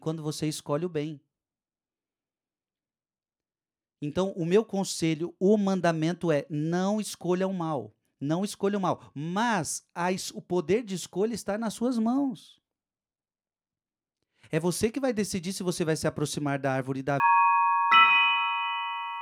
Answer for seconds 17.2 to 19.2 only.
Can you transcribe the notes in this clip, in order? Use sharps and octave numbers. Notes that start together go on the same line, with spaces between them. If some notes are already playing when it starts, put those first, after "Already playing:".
Already playing: A#5 C#6 G#6 D#7
E6 B6 D#7 F#7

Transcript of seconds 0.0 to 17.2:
quando você escolhe o bem. Então, o meu conselho, o mandamento é: não escolha o mal. Não escolha o mal. Mas a, o poder de escolha está nas suas mãos. É você que vai decidir se você vai se aproximar da árvore da